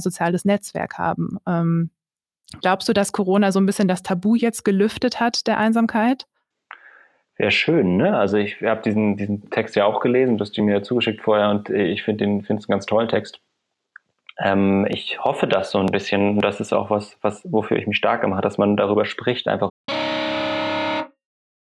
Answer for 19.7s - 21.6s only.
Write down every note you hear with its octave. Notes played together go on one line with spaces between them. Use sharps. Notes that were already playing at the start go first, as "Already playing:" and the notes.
C#4 D#4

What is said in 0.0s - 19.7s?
soziales Netzwerk haben. Ähm, glaubst du, dass Corona so ein bisschen das Tabu jetzt gelüftet hat der Einsamkeit? Wäre schön, ne? Also ich habe diesen, diesen Text ja auch gelesen, du hast ihn mir zugeschickt vorher und äh, ich finde den finde es einen ganz tollen Text. Ähm, ich hoffe das so ein bisschen. Das ist auch was, was, wofür ich mich stark gemacht, dass man darüber spricht, einfach